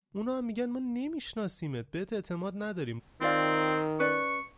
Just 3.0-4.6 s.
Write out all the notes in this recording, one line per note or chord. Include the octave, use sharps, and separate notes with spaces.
D#3 C4 F4 D5 F5
C#4 B4 D5 C#6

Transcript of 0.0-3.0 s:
اونا هم میگن ما نمیشناسیمت بهت اعتماد نداریم.